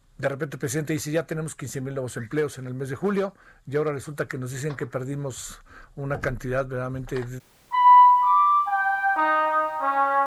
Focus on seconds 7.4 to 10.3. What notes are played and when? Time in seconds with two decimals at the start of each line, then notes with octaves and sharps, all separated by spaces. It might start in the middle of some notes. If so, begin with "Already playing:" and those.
7.72 B5
8.22 D6
8.67 G5
9.16 D#4
9.80 C#4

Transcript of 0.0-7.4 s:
de repente el presidente dice, ya tenemos 15 mil nuevos empleos en el mes de julio, y ahora resulta que nos dicen que perdimos una cantidad verdaderamente